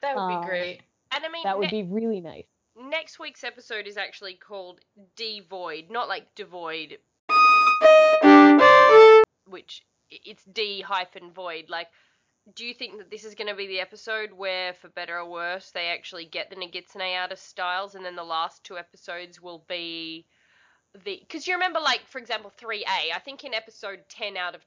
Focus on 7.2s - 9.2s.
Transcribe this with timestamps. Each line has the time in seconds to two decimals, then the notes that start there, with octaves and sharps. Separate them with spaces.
7.30 D#6
7.82 D#5
8.23 D4 G4
8.59 C5 D5
8.91 A4